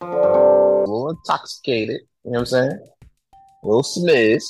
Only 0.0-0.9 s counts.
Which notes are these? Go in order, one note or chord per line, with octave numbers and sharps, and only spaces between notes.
F3
D3
G2
C3